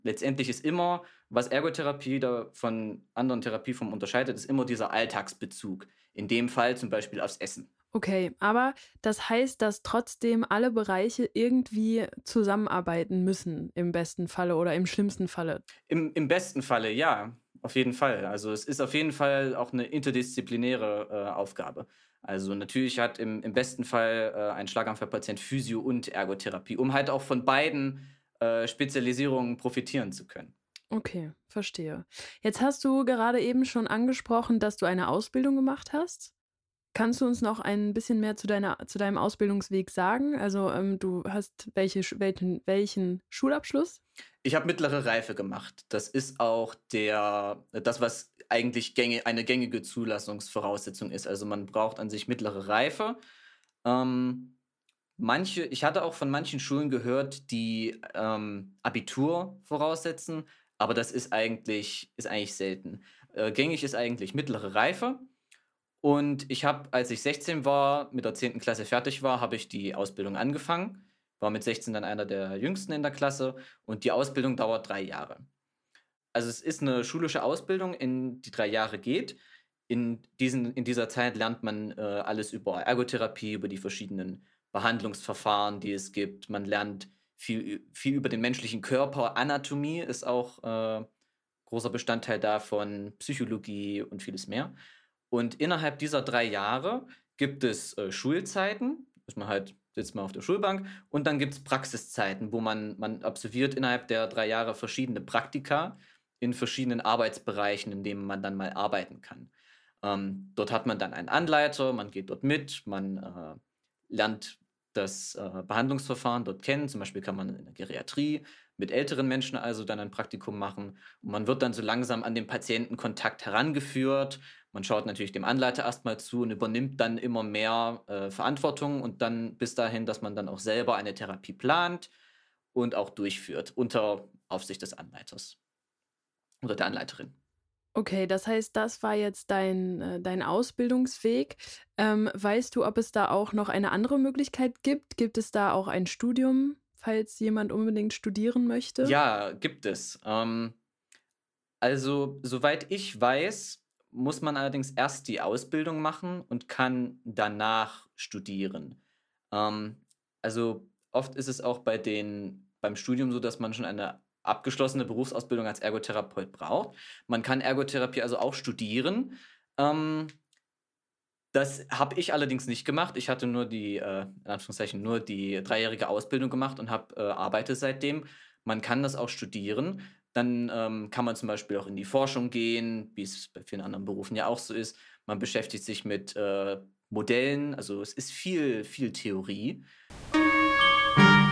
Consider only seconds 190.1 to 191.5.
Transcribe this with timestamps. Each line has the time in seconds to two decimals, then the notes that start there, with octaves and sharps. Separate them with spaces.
190.34 D#4 C#5
190.79 D6 G7
191.17 D3 G3 A#4 G#6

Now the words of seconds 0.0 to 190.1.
Letztendlich ist immer, was Ergotherapie da von anderen Therapieformen unterscheidet, ist immer dieser Alltagsbezug. In dem Fall zum Beispiel aufs Essen. Okay, aber das heißt, dass trotzdem alle Bereiche irgendwie zusammenarbeiten müssen, im besten Falle oder im schlimmsten Falle. Im, im besten Falle, ja, auf jeden Fall. Also es ist auf jeden Fall auch eine interdisziplinäre äh, Aufgabe. Also natürlich hat im, im besten Fall äh, ein Schlaganfallpatient Physio- und Ergotherapie, um halt auch von beiden äh, Spezialisierungen profitieren zu können. Okay, verstehe. Jetzt hast du gerade eben schon angesprochen, dass du eine Ausbildung gemacht hast. Kannst du uns noch ein bisschen mehr zu, deiner, zu deinem Ausbildungsweg sagen? Also ähm, du hast welche, welchen, welchen Schulabschluss? Ich habe mittlere Reife gemacht. Das ist auch der, das, was eigentlich gängig, eine gängige Zulassungsvoraussetzung ist. Also man braucht an sich mittlere Reife. Ähm, manche, ich hatte auch von manchen Schulen gehört, die ähm, Abitur voraussetzen, aber das ist eigentlich, ist eigentlich selten. Äh, gängig ist eigentlich mittlere Reife. Und ich habe, als ich 16 war, mit der 10. Klasse fertig war, habe ich die Ausbildung angefangen. War mit 16 dann einer der jüngsten in der Klasse und die Ausbildung dauert drei Jahre. Also es ist eine schulische Ausbildung, in die drei Jahre geht. In, diesen, in dieser Zeit lernt man äh, alles über Ergotherapie, über die verschiedenen Behandlungsverfahren, die es gibt. Man lernt viel, viel über den menschlichen Körper. Anatomie ist auch äh, großer Bestandteil davon, Psychologie und vieles mehr. Und innerhalb dieser drei Jahre gibt es äh, Schulzeiten, dass man halt sitzt man auf der Schulbank und dann gibt es Praxiszeiten, wo man, man absolviert innerhalb der drei Jahre verschiedene Praktika in verschiedenen Arbeitsbereichen, in denen man dann mal arbeiten kann. Ähm, dort hat man dann einen Anleiter, man geht dort mit, man äh, lernt das äh, Behandlungsverfahren dort kennen. Zum Beispiel kann man in der Geriatrie mit älteren Menschen also dann ein Praktikum machen. Und man wird dann so langsam an den Patientenkontakt herangeführt. Man schaut natürlich dem Anleiter erstmal zu und übernimmt dann immer mehr äh, Verantwortung und dann bis dahin, dass man dann auch selber eine Therapie plant und auch durchführt unter Aufsicht des Anleiters oder der Anleiterin. Okay, das heißt, das war jetzt dein, äh, dein Ausbildungsweg. Ähm, weißt du, ob es da auch noch eine andere Möglichkeit gibt? Gibt es da auch ein Studium, falls jemand unbedingt studieren möchte? Ja, gibt es. Ähm, also, soweit ich weiß, muss man allerdings erst die Ausbildung machen und kann danach studieren. Ähm, also oft ist es auch bei den, beim Studium so, dass man schon eine abgeschlossene Berufsausbildung als Ergotherapeut braucht. Man kann Ergotherapie also auch studieren. Ähm, das habe ich allerdings nicht gemacht. Ich hatte nur die, äh, in Anführungszeichen, nur die dreijährige Ausbildung gemacht und habe äh, arbeite seitdem. Man kann das auch studieren. Dann ähm, kann man zum Beispiel auch in die Forschung gehen, wie es bei vielen anderen Berufen ja auch so ist. Man beschäftigt sich mit äh, Modellen, also es ist viel, viel Theorie.